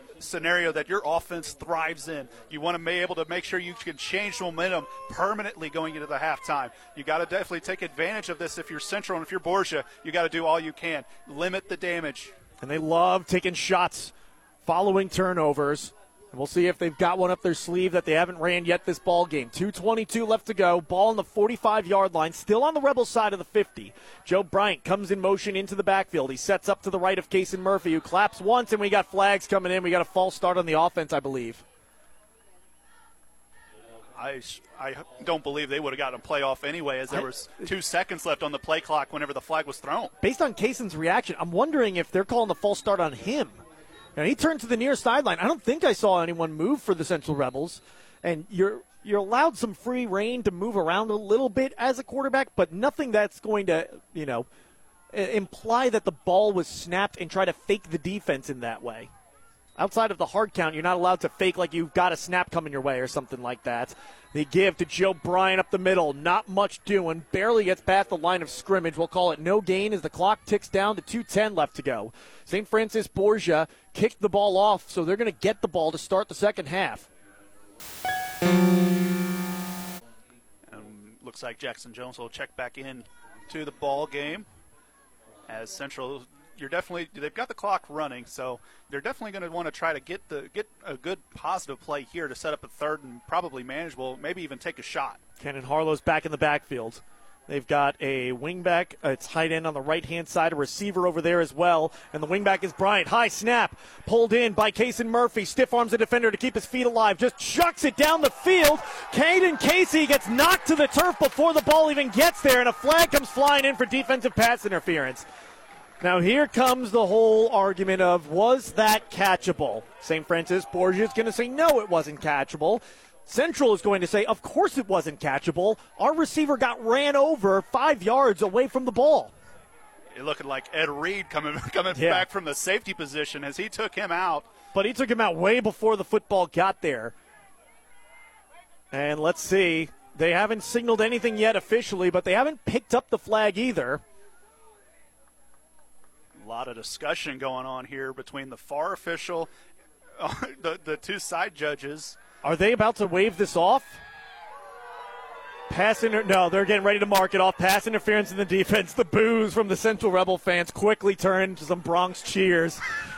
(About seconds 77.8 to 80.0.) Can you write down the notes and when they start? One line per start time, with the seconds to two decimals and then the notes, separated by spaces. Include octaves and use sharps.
78.05 F#5 G#6
78.42 F3 F#3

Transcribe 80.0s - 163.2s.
And looks like Jackson Jones will check back in to the ball game as Central you're definitely they've got the clock running, so they're definitely going to want to try to get the get a good positive play here to set up a third and probably manageable, maybe even take a shot. Cannon Harlow's back in the backfield. They've got a wingback, a uh, tight end on the right hand side, a receiver over there as well. And the wingback is Bryant. High snap, pulled in by Kason Murphy. Stiff arms the defender to keep his feet alive. Just chucks it down the field. Caden Casey gets knocked to the turf before the ball even gets there, and a flag comes flying in for defensive pass interference. Now, here comes the whole argument of was that catchable? St. Francis Borgia is going to say no, it wasn't catchable. Central is going to say, of course it wasn't catchable. Our receiver got ran over five yards away from the ball. It looking like Ed Reed coming coming yeah. back from the safety position as he took him out. But he took him out way before the football got there. And let's see. They haven't signaled anything yet officially, but they haven't picked up the flag either. A lot of discussion going on here between the far official, uh, the, the two side judges. Are they about to wave this off? Pass inter- no, they're getting ready to mark it off. Pass interference in the defense. The boos from the Central Rebel fans quickly turn into some Bronx cheers.